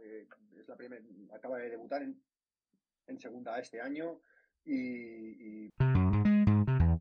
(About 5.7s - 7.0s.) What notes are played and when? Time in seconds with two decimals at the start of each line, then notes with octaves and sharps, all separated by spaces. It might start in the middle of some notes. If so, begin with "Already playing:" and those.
5.80 C3
5.95 F#2
6.13 G#2
6.25 G#3
6.47 G#2
6.67 C3
6.79 E2